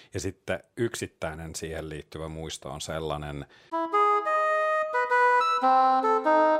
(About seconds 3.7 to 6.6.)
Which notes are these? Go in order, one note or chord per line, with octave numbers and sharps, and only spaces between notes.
E4
G#4
D#5
B4
B4
E6
C4
A4
D#4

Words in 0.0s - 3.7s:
Ja sitten yksittäinen siihen liittyvä muisto on sellainen,